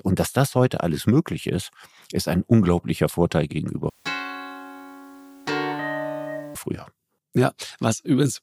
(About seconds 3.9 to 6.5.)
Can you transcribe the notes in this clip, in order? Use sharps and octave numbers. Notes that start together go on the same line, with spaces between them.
C#4 F#4 C5
D3 D4 F#4 A#4 C5
D#5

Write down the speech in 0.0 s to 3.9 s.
Und dass das heute alles möglich ist, ist ein unglaublicher Vorteil gegenüber